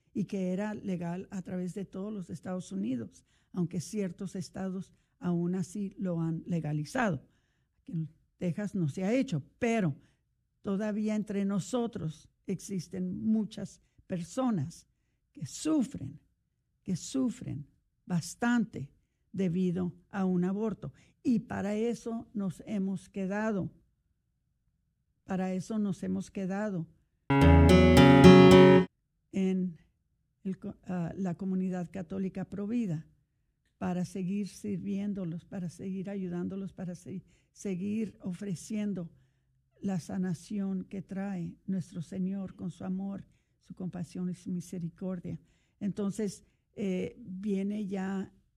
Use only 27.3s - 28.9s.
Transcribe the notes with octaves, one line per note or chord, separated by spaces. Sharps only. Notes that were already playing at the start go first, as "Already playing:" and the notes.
Already playing: C#3
E2
F#3
C#3
F#3
C#3